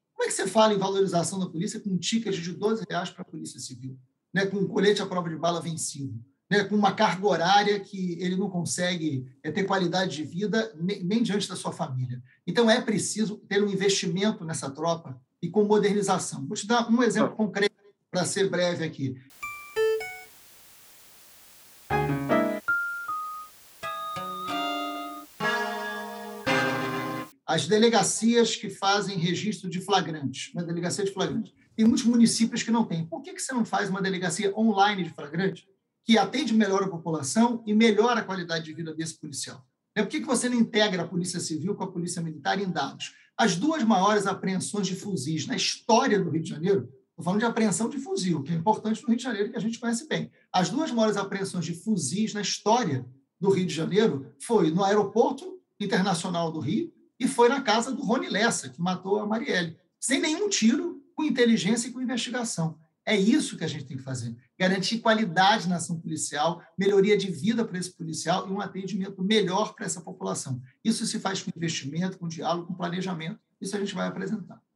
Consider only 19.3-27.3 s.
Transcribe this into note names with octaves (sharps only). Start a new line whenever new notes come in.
D6
A4
F#5
D2 G#4 G#5
C#3
G#3 A#3 D4 E4 D#5 E5
F6
D#6
E5 G#5 D#6
F#3
D4 D#4 G4 F5
G#3 A#3
D#2 B2 C5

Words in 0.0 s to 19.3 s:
Como é que você fala em valorização da polícia com um ticket de 12 reais para a polícia civil? Né? Com um colete à prova de bala vencido? Né? Com uma carga horária que ele não consegue é, ter qualidade de vida nem, nem diante da sua família. Então, é preciso ter um investimento nessa tropa e com modernização. Vou te dar um exemplo concreto para ser breve aqui.